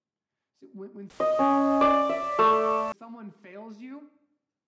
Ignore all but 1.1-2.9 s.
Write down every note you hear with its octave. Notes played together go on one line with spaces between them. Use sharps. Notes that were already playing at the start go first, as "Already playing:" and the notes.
D#5
C#4
D5
E5
A3